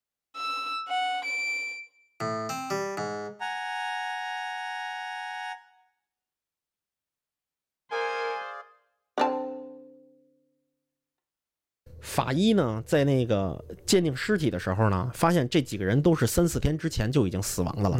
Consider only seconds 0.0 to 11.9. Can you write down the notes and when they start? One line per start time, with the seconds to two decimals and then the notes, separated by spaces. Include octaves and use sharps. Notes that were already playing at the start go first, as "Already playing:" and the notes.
0.36 E6
0.89 F#5
1.25 D7
2.20 A2
2.49 C4
2.70 G3
2.97 G#2
3.41 F#5 G#5 A#5
7.92 G#4 A#4 C5 D5 F5 G#5
9.18 D3 C4 A5